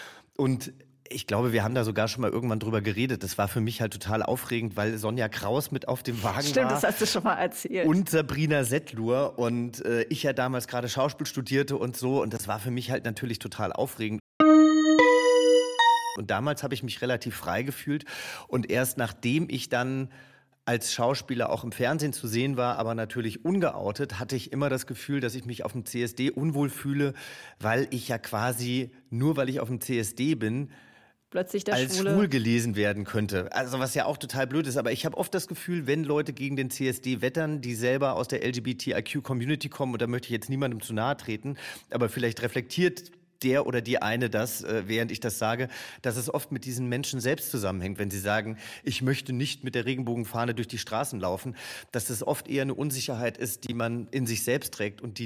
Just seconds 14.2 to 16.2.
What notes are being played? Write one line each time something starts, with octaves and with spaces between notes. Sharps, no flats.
D#4
B4
A#5